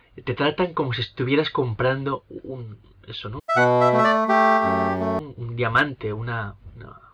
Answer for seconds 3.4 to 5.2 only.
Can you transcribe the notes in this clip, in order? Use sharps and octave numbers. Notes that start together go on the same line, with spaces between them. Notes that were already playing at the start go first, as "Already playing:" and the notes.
E5
B2 F#5
E5
A3
E5
D5
A3 G4
F#2
A3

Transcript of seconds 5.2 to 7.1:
Un, diamante, un